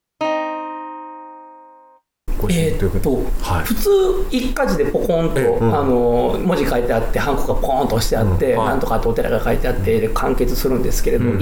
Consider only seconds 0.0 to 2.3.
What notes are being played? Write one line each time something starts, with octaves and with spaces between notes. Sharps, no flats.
C4 D#4